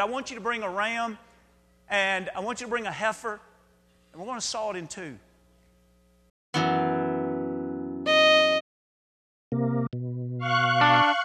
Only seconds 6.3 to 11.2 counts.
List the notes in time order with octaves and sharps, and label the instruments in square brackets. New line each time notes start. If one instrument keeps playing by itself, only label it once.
[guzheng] F#2 E3 B3
[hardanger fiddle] D#5
[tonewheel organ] C3 A#3
B2
[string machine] F5 C#6 F#6
[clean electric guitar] D4